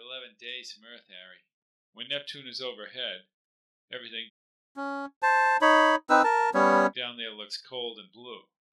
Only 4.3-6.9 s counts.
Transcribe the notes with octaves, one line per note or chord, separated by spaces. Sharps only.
C#4
C5 A5
D#4 C#5 B5
C4 D#4 B4 E6
A#4 A5
G3 B3 C#4 C#5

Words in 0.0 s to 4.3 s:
11 days from Earth, Harry. When Neptune is overhead, everything